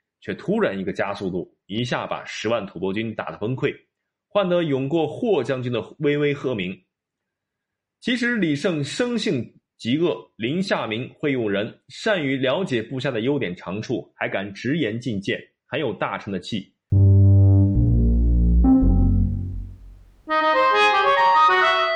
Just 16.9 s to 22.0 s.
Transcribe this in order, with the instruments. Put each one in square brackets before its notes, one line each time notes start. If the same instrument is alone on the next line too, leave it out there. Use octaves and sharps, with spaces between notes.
[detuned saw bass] G2
A#1
C4
F#1
[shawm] D#4
D#4
C5
G#4
G4
C#5
A#5
D#6
F#4
E5